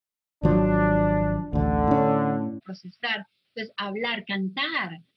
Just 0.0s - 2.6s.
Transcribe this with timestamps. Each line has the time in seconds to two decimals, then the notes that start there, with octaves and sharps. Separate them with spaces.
0.43 G#1 F3 F#3 D4
1.53 A1 D2 D3
1.87 A2 C#4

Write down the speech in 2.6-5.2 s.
procesar. Entonces, hablar, cantar,